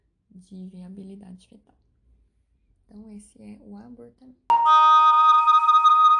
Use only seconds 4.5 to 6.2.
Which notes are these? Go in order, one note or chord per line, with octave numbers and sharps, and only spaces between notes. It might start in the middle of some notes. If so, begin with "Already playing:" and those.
Already playing: A#5
D#6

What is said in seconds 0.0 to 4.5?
de viabilidade fetal. Então, esse é o abortamento.